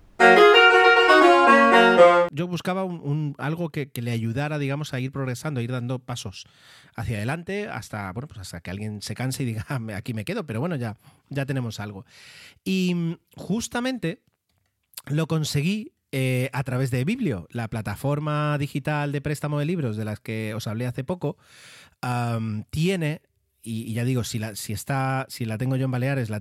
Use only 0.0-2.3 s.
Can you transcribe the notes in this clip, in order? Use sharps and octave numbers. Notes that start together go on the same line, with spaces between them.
F#3 A#3
F4 G#4
F#4 A#4
F#4 A#4
F#4 A#4
F#4 A#4
D#4 F#4
C#4 F4
A#3 C#4
F#3 A#3
F3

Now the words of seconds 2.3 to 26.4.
yo buscaba un, algo que, le ayudara, digamos, a ir progresando, a ir dando pasos hacia adelante hasta, bueno, pues hasta que alguien se canse y diga, ah, aquí me quedo, pero bueno, ya, ya tenemos algo. Y mm, justamente lo conseguí eh, a través de Biblio, la plataforma digital de préstamo de libros de las que os hablé hace poco, tiene y, ya digo, si la, si está, si la tengo yo en Baleares, la